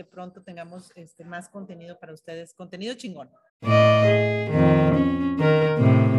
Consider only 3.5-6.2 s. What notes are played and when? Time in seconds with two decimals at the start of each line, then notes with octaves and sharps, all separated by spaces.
3.64 A2 D5 D#5
4.06 G#4
4.50 F2 D#3
4.94 C#4
5.39 D#3 A#4
5.78 A2 C3